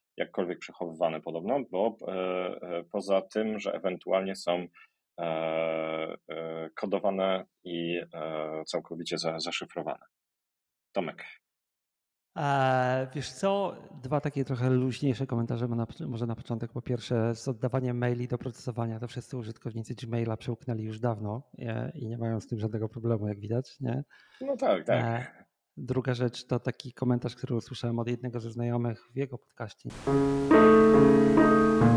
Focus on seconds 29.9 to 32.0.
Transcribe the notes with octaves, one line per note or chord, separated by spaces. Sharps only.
C#3
A3 D#4
C#3
A3 D#4
A#2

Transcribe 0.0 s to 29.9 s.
jakkolwiek przechowywane podobno, bo e, poza tym, że ewentualnie są kodowane i całkowicie zaszyfrowane. Tomek. E, wiesz co, dwa takie trochę luźniejsze komentarze może na początek. Po pierwsze, z oddawaniem maili do procesowania to wszyscy użytkownicy Gmaila przełknęli już dawno i nie mają z tym żadnego problemu, jak widać. Nie? No tak, tak. E, druga rzecz to taki komentarz, który usłyszałem od jednego ze znajomych w jego podcaście